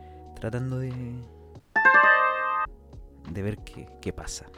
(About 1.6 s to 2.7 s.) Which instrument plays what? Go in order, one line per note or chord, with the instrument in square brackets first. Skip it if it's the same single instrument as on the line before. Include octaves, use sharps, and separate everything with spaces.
[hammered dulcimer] A5
C5
D5
D#5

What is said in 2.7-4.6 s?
de ver qué, qué pasa.